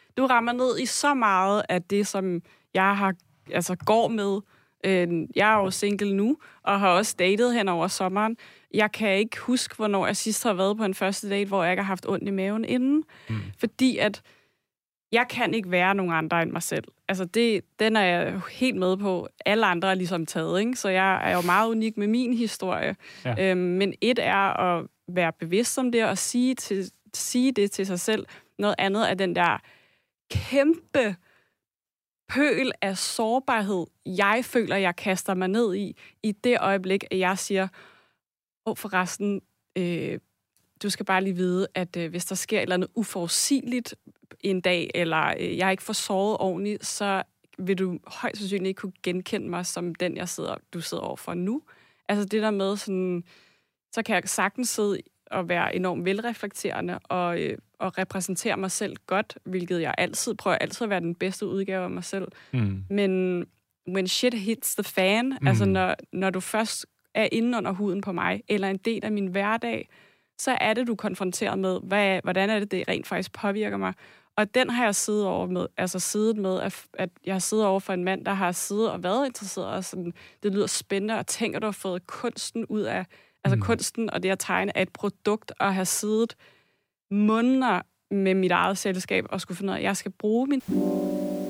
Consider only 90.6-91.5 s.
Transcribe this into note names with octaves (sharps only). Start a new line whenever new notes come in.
F#3 G3 B3 D4 F4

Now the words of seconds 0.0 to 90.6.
Du rammer ned i så meget af det, som jeg har, altså går med. Øh, Jeg er jo single nu, og har også datet hen over sommeren. Jeg kan ikke huske, hvornår jeg sidst har været på en første date, hvor jeg ikke har haft ondt i maven inden. Mm. Fordi at jeg kan ikke være nogen andre end mig selv. Altså, det, den er jeg helt med på. Alle andre er ligesom taget, ikke? Så jeg er jo meget unik med min historie. Ja. Øhm, men et er at være bevidst om det, og sige, til, sige det til sig selv. Noget andet er den der kæmpe pøl af sårbarhed, jeg føler, jeg kaster mig ned i, i det øjeblik, at jeg siger, åh, oh, forresten, øh, du skal bare lige vide, at øh, hvis der sker et eller andet uforudsigeligt en dag, eller øh, jeg ikke får såret ordentligt, så vil du højst sandsynligt ikke kunne genkende mig som den, jeg sidder, du sidder overfor nu. Altså det der med sådan, så kan jeg sagtens sidde og være enormt velreflekterende og, øh, og repræsentere mig selv godt, hvilket jeg altid prøver altid at være den bedste udgave af mig selv. Mm. Men when shit hits the fan, mm. altså når, når du først er inde under huden på mig, eller en del af min hverdag, så er det, du er konfronteret med, hvad, hvordan er det, det rent faktisk påvirker mig. Og den har jeg siddet over med, altså siddet med, at, at jeg har siddet over for en mand, der har siddet og været interesseret, og sådan, det lyder spændende, og tænker, du har fået kunsten ud af, altså mm. kunsten og det at tegne af et produkt, og have siddet måneder med mit eget selskab, og skulle finde ud af, at jeg skal bruge min